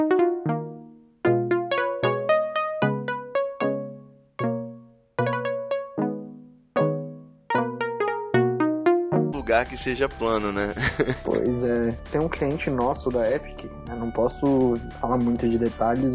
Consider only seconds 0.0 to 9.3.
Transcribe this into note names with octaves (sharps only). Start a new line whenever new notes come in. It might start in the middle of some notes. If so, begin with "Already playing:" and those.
Already playing: D#4
F#4
F4
D#3 A#3
B2 G#3 B3 F4
F4
C#5
B4
B2 G#3 B3 C#5
D#5
D#5
C#3 G#3 B3 B4
B4
C#5
C#3 G#3 B3 C#5
B2 A#3 C#5
B2 A#3 B4
C#5
B4
C#5
C#5
D#3 G#3 B3
D#3 G#3 B3 C#5
A#4
B2 A#3 B4
A#4
G#4
A#4
B2 A#3 F#4
D#4
F4
D#3 F#3 A#3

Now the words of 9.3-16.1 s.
lugar que seja plano, né? Pois é, tem um cliente nosso da Epic, né, não posso falar muito de detalhes,